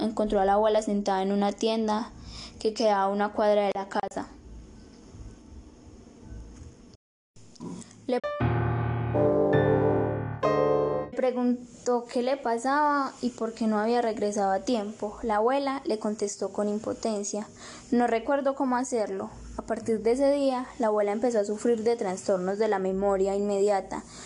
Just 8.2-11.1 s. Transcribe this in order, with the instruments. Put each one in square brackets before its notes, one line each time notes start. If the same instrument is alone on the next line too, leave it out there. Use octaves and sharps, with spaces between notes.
[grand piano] D5
D#1 E2 A#2
[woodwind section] F2 D3 G3
[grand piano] D1 A6
[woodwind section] D2 G#2 D3 [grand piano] C5 D#5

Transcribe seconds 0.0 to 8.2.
encontró a la abuela sentada en una tienda que quedaba a una cuadra de la casa. Le